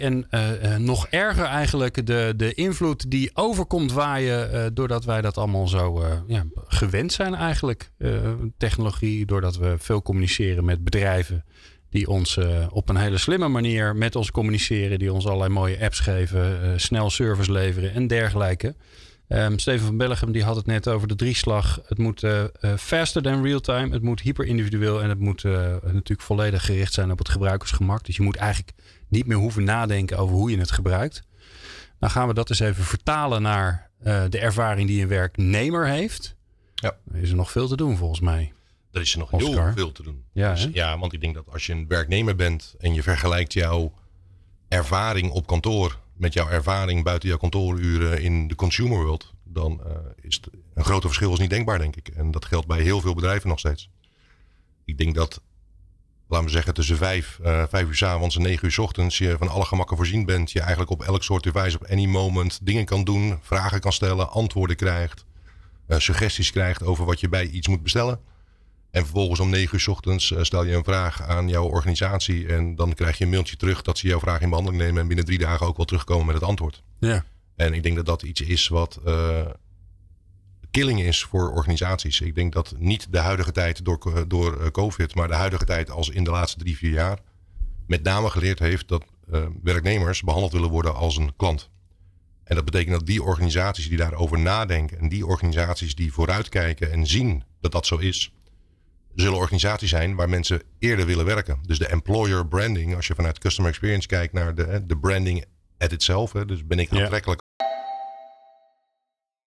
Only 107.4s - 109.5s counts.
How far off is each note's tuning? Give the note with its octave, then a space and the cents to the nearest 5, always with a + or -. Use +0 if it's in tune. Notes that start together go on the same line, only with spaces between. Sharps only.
E5 +0 G5 +0